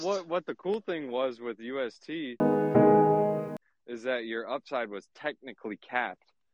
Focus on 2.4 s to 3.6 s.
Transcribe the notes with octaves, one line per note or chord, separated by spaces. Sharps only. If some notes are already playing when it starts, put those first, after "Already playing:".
Already playing: D#3 G#3 B3 D#4 G#4
D#3 G#3 B3 D#4 G#4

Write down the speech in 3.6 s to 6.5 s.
is that your upside was technically capped.